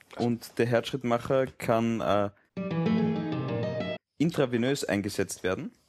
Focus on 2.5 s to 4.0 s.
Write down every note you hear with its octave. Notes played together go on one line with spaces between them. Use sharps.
G3
E3
A3
G#4
D#4
C3
A#2
D#5
E5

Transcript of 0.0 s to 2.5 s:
und der Herzschrittmacher kann äh,